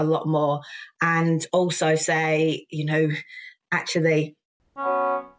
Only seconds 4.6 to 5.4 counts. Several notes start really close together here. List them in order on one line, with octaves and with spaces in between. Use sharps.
C#4 B3 F#3